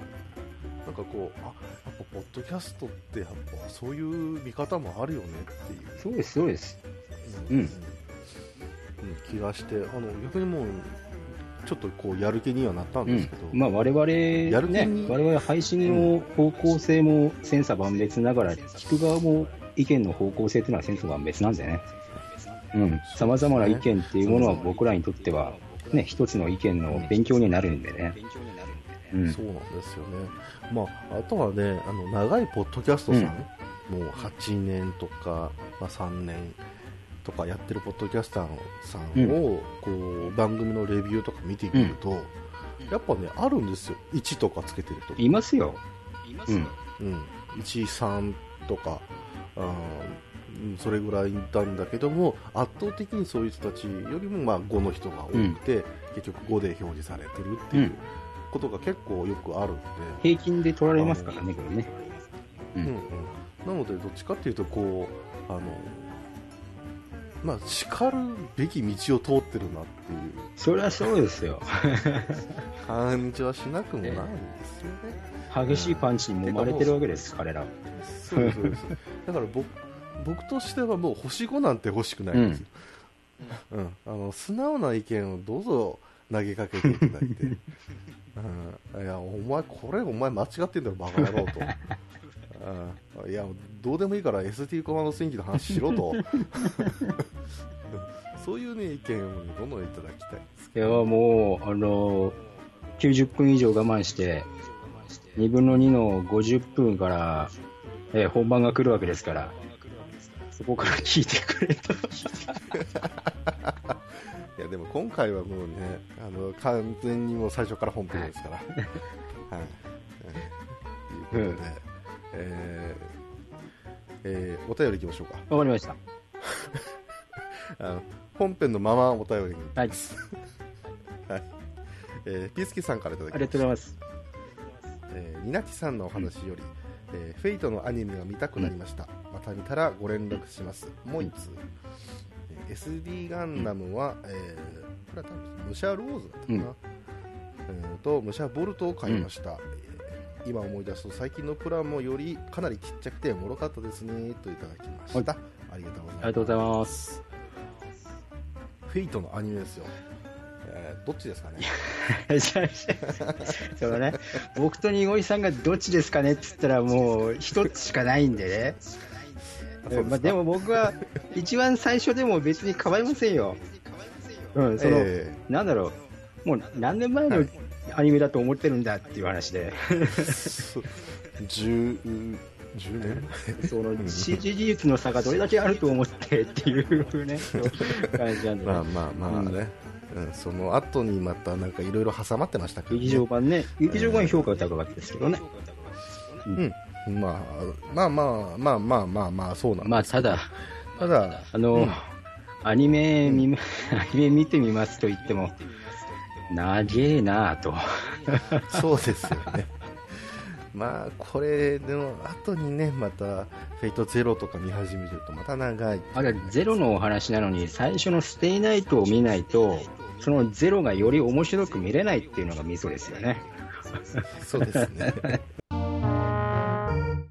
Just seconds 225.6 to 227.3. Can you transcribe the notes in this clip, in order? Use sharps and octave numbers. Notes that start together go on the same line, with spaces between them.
F2 A#3 D4
A#2 G#3
A2 F#3
B1 E2 D3 A#4 D7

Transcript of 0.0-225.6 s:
なんかこう、あ、やっぱポッドキャストって、やっぱそういう見方もあるよねっていう、そうです、そうです。うんうん気がして、あの、逆にもう、ちょっとこう、やる気にはなったんうんですけど、。まあ我々、やる気ねに、我々配信の方向性も千差万別ながら、聞く側も意見の方向性というのは千差万別なんでね。うん。様々な意見っていうものは僕らにとっては、ね、一つの意見の勉強になるんでね。うん。そうなんですよね。まあ、あとはね、あの、長いポッドキャストさん、もう8年とか、まあ、3年 とかやってるポッドキャスターさんを、こう、番組のレビューとか見てみると、やっぱね、あるんですよ。1とかつけてる人。いますよ。うん。うん。1、3 とか、うん それぐらいいたんだけども、圧倒的にそういう人たちよりも、まあ、5の人が多くて、結局5で表示されてるっていう ことが結構よくあるんで、平均で取られますからね、これね。ううんうん、なので、どっちかっていうと、こう、あの、まあ、叱るべき道を通ってるなっていうそりゃそうですよ。感じはしなくもないんですよね。激しいパンチに揉まれてるわけです、彼ら。そうです、そうです。だから僕、僕としてはもう星5なんて欲しくないんですよ。うん。あの、素直な意見をどうぞ投げかけていただいて。うん。いや、お前、これお前間違ってんだろ、バカ野郎と。うん。いや、どうでもいいから ST コマンドスインキの話しろと。そういうね、意見をねどんどんいただきたいですいや、もう、あの、90分以上我慢して、2分の2の50分から、えー本番が来るわけですから、そこから聞いてくれと。いや、でも今回はもうね、あの、完全にもう最初から本編ですから。はい。うんということで、えー、えー、お便り行きましょうか。わかりました。あの、本編のままお便りに。はい。はい。えー、ピースケさんからいただきありがとうございます。えー、ニナキさんのお話より、えーフェイトのアニメが見たくなりました。また見たらご連絡します。もう一通。えー SD ガンダムは、えーこれは多分、武者ローズだったかな。うんえーと、武者ボルトを買いました。えー今思い出すと最近のプラモよりかなりちっちゃくておもろかったですねといただきました、ありがとうございますありがとうございます。フェイトのアニメですよ、えーどっちですかね？そうだね。僕とニゴイさんがどっちですかねって言ったらもう一つしかないんでね。そうまあ、でも僕は一番最初でも別に構いませんよ。うん、その、えなんだろう。もう何年前のアニメだと思ってるんだっていう話で、そう10 10年前。その CG 技術の差がどれだけあると思ってっていうね、感じなんで、まあまあまあね、うん。その後にまたなんかいろいろ挟まってましたけど、ね、劇場版ね、劇場版評価が高かったですけどね。うん、まあ、まあまあまあまあまあまあそうなんまあただ、ただ、あの、うん。アニメ見ま、アニメ見てみますと言っても、長えなぁと。そうですよね。まあ、これの後にね、また、フェイトゼロとか見始めるとまた長い。あれ、ゼロのお話なのに、最初のステイナイトを見ないと、そのゼロがより面白く見れないっていうのがミソですよね。そうですね。